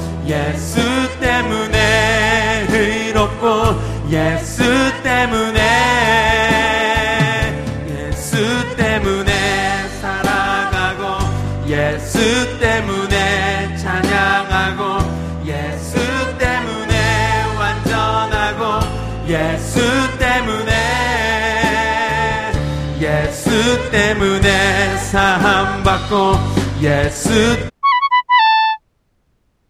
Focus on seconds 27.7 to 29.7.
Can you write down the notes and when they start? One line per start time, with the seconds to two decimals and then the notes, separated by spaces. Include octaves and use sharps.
27.83 C#6
27.92 B5
28.01 C#6
28.11 B5
28.29 B5
28.39 A5